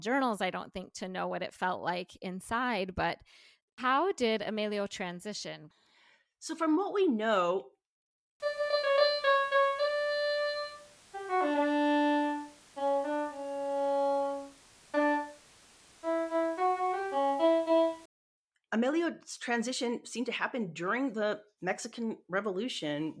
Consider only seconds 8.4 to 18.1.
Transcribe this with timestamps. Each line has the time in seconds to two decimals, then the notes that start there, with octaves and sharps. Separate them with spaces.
8.42 D5
8.57 D5
8.70 D5
8.83 C#5
8.98 D5
9.24 C#5
9.52 C#5
9.79 D5
11.14 G4
11.29 F#4
11.41 D4
11.55 D4
12.77 C#4
13.04 D4
13.31 C#4
14.94 D4
16.03 E4
16.31 E4
16.58 F#4
16.76 F#4
16.93 G4
17.12 C#4
17.39 E4
17.67 E4